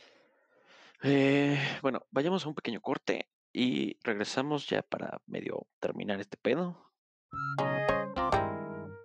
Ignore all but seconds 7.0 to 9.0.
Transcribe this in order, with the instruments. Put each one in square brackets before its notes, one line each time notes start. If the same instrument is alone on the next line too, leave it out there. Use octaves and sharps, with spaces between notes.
[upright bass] C#3 [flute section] E6 F6
[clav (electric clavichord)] B1 C#4 A#5 [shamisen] G#3 [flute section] G#4 D#5
[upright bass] C#3 G3 [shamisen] C#4 C#5 [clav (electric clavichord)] C5
[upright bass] C#2 [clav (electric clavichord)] C4 F4 A#5 [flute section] C6 D6
[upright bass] G2 D#3 [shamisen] G3 C4 [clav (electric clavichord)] G#3 E4 A#5 [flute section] A#4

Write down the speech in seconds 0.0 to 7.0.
Eh, bueno, vayamos a un pequeño corte y regresamos ya para medio terminar este pedo,